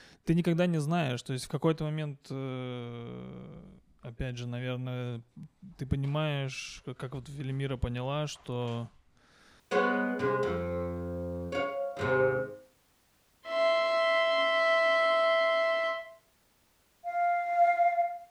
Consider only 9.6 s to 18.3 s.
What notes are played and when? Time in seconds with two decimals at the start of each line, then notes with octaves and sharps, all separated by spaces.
9.71 G#3 B3 C#5
10.19 C3 G#3
10.43 F2
11.52 C#5 F5
11.97 D#2 G#2 C3
13.47 E5 C6
17.05 F5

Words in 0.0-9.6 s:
ты никогда не знаешь. То есть в какой-то момент э, опять же, наверное, ты понимаешь, как, как вот Велимира поняла, что